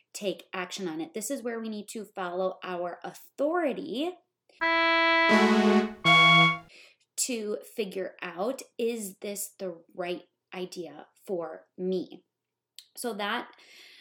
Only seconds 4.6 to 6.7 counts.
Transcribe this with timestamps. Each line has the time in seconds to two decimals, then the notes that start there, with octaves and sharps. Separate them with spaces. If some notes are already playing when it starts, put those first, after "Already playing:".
4.62 E4
5.29 G#3 A3 F#4
6.05 E3 F5 C#6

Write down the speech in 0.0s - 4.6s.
take action on it. This is where we need to follow our authority